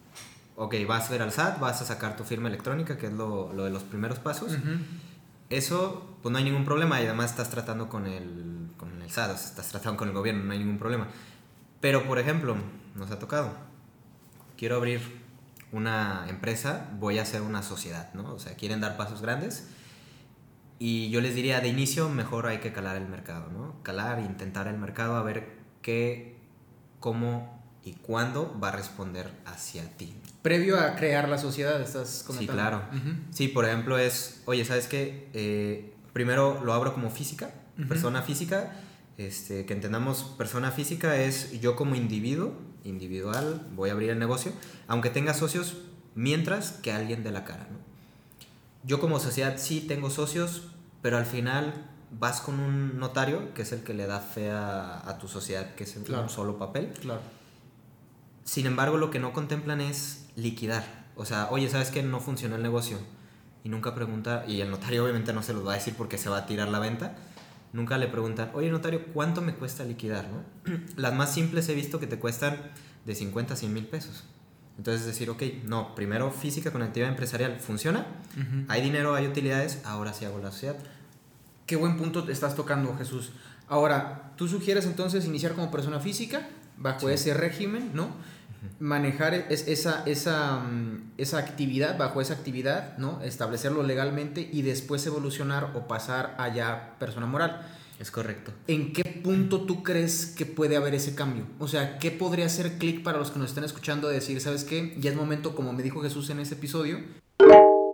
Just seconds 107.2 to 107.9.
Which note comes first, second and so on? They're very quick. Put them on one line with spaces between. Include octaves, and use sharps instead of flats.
G4 A4 D#4 D#5 G#5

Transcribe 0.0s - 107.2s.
Ok, vas a ver al SAT, vas a sacar tu firma electrónica, que es lo, lo de los primeros pasos. Eso, pues no hay ningún problema y además estás tratando con el, con el SAT, estás tratando con el gobierno, no hay ningún problema. Pero, por ejemplo, nos ha tocado, quiero abrir una empresa, voy a hacer una sociedad, ¿no? O sea, quieren dar pasos grandes y yo les diría, de inicio, mejor hay que calar el mercado, ¿no? Calar, intentar el mercado, a ver qué, cómo y cuándo va a responder hacia ti. Previo a crear la sociedad, estás comentando. Sí, claro. Sí, por ejemplo, es, oye, ¿sabes qué? Eh, primero lo abro como física, persona física. Este, que entendamos, persona física es yo como individuo, individual, voy a abrir el negocio, aunque tenga socios, mientras que alguien de la cara, ¿no? yo como sociedad sí tengo socios, pero al final vas con un notario, que es el que le da fe a, tu sociedad, que es un solo papel. Claro. Sin embargo, lo que no contemplan es liquidar. O sea, oye, ¿sabes que no funcionó el negocio? Y nunca pregunta, y el notario obviamente no se los va a decir porque se va a tirar la venta. Nunca le preguntan, oye, notario, ¿cuánto me cuesta liquidar? ¿no? Las más simples he visto que te cuestan de 50 a 100 mil pesos. Entonces decir, ok, no, primero física con actividad empresarial funciona, hay dinero, hay utilidades, ahora sí hago la sociedad. Qué buen punto estás tocando, Jesús. Ahora, tú sugieres entonces iniciar como persona física bajo ese régimen, ¿no? Manejar esa, esa, mm, esa actividad, bajo esa actividad, ¿no? Establecerlo legalmente y después evolucionar o pasar allá persona moral. Es correcto. ¿En qué punto tú crees que puede haber ese cambio? O sea, ¿qué podría hacer clic para los que nos están escuchando de decir, ¿sabes qué? Ya es momento, como me dijo Jesús en ese episodio,